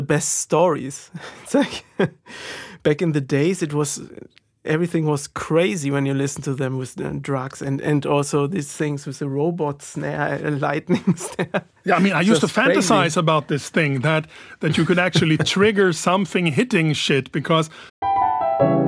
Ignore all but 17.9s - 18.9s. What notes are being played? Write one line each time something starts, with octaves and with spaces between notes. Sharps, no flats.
G5 B5
B5
F#5 A5
E5 G5
C#3 E3 G3 C#5 E5